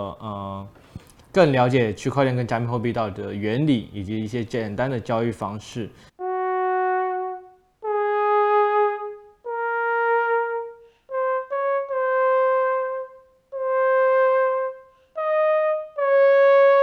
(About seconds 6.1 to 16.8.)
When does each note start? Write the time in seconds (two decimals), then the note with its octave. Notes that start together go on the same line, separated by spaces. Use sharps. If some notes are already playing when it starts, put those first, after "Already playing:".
6.21 F#4
7.85 G#4
9.47 A#4
11.11 C5
11.51 C#5
11.91 C5
13.55 C5
15.18 D#5
15.99 C#5